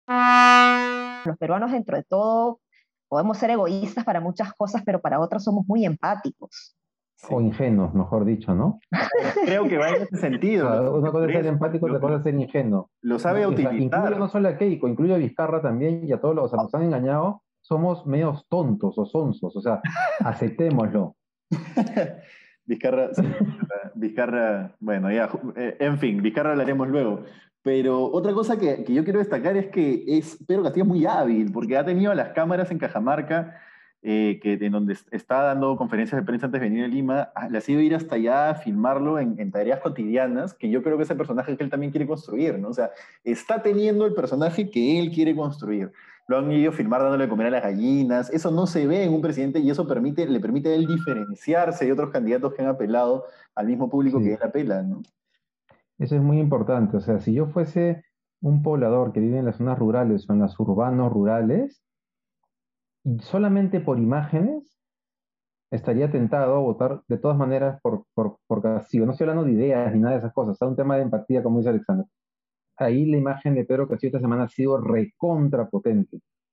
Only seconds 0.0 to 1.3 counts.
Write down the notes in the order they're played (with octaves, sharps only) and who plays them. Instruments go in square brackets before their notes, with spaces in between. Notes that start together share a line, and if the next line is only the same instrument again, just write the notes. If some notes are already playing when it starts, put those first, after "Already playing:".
[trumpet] B3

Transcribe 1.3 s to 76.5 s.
Los peruanos, dentro de todo, podemos ser egoístas para muchas cosas, pero para otras somos muy empáticos. O ingenuos, mejor dicho, ¿no? Creo que va en ese sentido. una cosa es ser empático, otra cosa es ser ingenuo. Lo sabe utilizar. incluye no solo a Keiko, incluye a Vizcarra también y a todos los, o sea, nos han engañado, somos medios tontos o sonsos, o sea, aceptémoslo. Vizcarra, Vizcarra, bueno, ya, eh, en fin, Vizcarra hablaremos luego. Pero otra cosa que, yo quiero destacar es que es Pedro Castillo muy hábil, porque ha tenido las cámaras en Cajamarca, eh, que, en donde está dando conferencias de prensa antes de venir a Lima, ah, le ha sido ir hasta allá a filmarlo en, tareas cotidianas, que yo creo que es el personaje que él también quiere construir, ¿no? O sea, está teniendo el personaje que él quiere construir. Lo han ido a filmar dándole de comer a las gallinas, eso no se ve en un presidente y eso permite, le permite a él diferenciarse de otros candidatos que han apelado al mismo público que él apela, ¿no? Eso es muy importante. O sea, si yo fuese un poblador que vive en las zonas rurales o en las urbanos rurales, y solamente por imágenes, estaría tentado a votar de todas maneras por, por, por Castillo. No estoy hablando de ideas ni nada de esas cosas, es un tema de empatía, como dice Alexander. Ahí la imagen de Pedro Castillo esta semana ha sido recontrapotente.